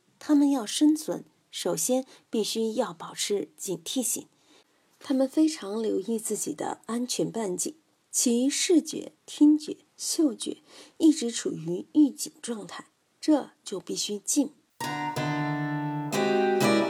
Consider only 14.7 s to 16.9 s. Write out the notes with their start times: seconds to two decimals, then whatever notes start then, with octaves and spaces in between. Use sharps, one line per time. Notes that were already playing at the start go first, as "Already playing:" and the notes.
14.80 D3 A#5
15.16 D3 D#3 E4 A4
16.12 G#3 C4 D#4 F#4 G4
16.60 G#3 C#4 E4 A#4 C#5 D5